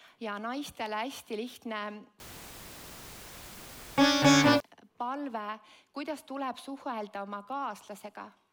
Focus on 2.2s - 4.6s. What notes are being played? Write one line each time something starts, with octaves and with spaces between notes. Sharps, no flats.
C#4 D4
D3 C#4
A#2 D4